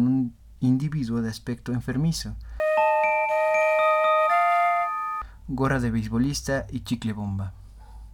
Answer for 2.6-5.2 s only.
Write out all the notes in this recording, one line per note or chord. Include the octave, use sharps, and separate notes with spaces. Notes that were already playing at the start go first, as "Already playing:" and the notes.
Already playing: D#5
A5
D7
D#5 D7
D7
D#6
D#6
F5 A6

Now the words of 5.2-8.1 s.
gorra de beisbolista y chicle bomba.